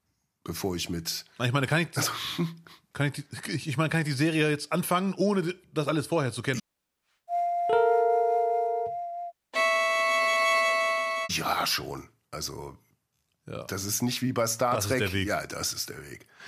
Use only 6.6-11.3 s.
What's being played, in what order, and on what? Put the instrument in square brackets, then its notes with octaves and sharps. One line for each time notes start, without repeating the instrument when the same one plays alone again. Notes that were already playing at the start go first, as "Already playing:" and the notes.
[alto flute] F5
[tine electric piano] A4 A#4
[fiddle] E5 C#6